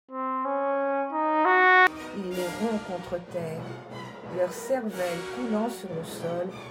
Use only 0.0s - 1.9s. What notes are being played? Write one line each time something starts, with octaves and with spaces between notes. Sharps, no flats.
C4
C#4
D#4
F#4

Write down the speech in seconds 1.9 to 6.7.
il les rompt contre terre, leur cervelle coulant sur le sol